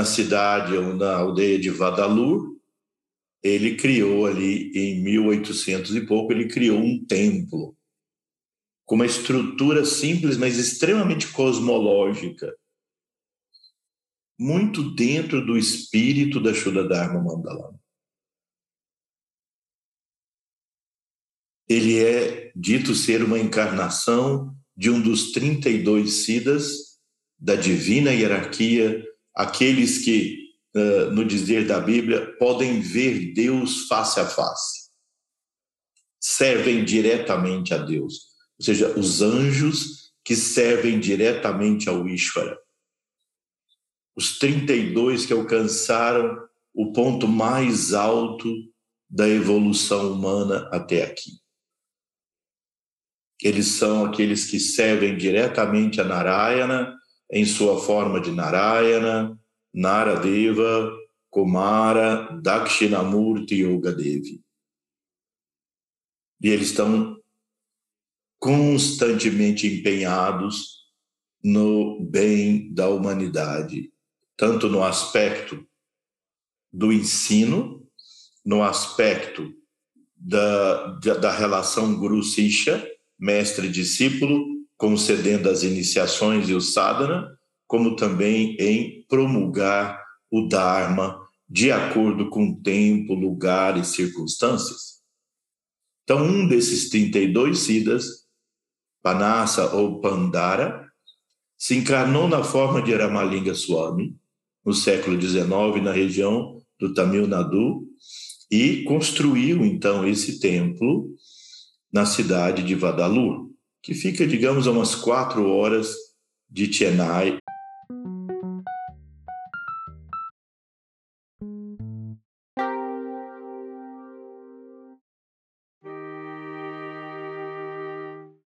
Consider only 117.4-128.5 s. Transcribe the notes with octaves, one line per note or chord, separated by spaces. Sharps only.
G5
B3
F#3
F#4
F#3
F#5
D2
F#5
F6
E6
D#2
E6
G#3
A2
C4 G4 A#4
D#3 D#4 G4